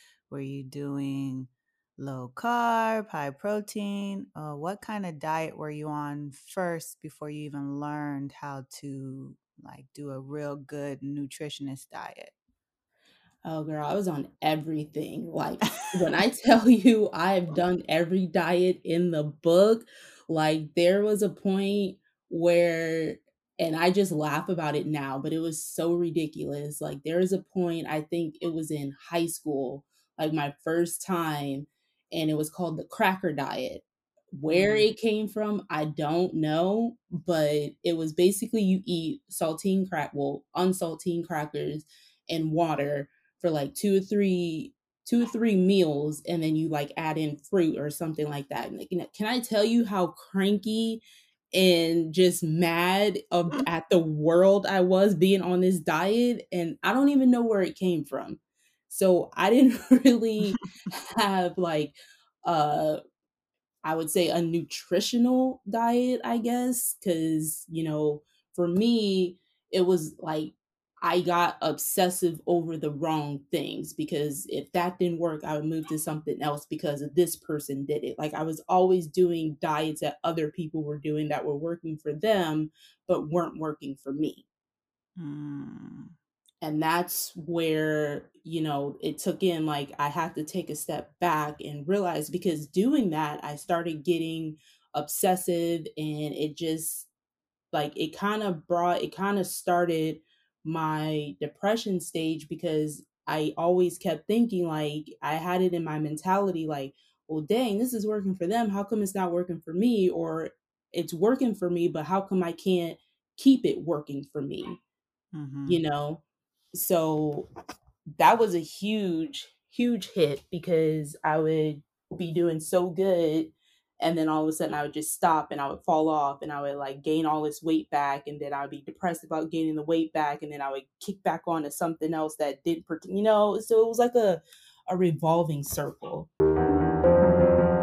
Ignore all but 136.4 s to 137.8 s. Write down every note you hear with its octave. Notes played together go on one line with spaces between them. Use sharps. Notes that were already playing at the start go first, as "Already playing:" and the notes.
Already playing: D#2 D#3 G4
E2 E3
D4
E2 E3
F2 F3 C5
F#2 F#3
F2 F3 C5
F2 F3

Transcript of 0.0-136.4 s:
Were you doing low carb, high protein? Uh, what kind of diet were you on first before you even learned how to like do a real good nutritionist diet? Oh, girl, I was on everything. Like, when I tell you I've done every diet in the book, like, there was a point where, and I just laugh about it now, but it was so ridiculous. Like, there was a point, I think it was in high school, like my first time, and it was called the cracker diet. Where mm. it came from, I don't know, but it was basically you eat saltine crack, well, unsaltine crackers and water for like two or three two or three meals and then you like add in fruit or something like that. And, you know, can I tell you how cranky and just mad of, mm. at the world I was being on this diet and I don't even know where it came from. So I didn't really have like uh I would say a nutritional diet, I guess, cuz you know, for me it was like I got obsessive over the wrong things because if that didn't work, I would move to something else because this person did it. Like I was always doing diets that other people were doing that were working for them, but weren't working for me. Mm. And that's where, you know, it took in like I had to take a step back and realize because doing that, I started getting obsessive and it just like it kind of brought, it kind of started my depression stage because I always kept thinking like I had it in my mentality like, well, dang, this is working for them. How come it's not working for me? Or it's working for me, but how come I can't keep it working for me? Mm-hmm. You know? So that was a huge, huge hit because I would be doing so good and then all of a sudden I would just stop and I would fall off and I would like gain all this weight back and then I would be depressed about gaining the weight back and then I would kick back on to something else that didn't you know so it was like a a revolving circle.